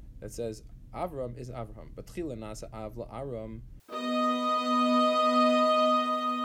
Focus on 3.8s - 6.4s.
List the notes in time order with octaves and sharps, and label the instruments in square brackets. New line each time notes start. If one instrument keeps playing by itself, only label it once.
[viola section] B3 D#5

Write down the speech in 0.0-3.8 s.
that says Avram is Avraham, but Chila Nasa Avla Aram.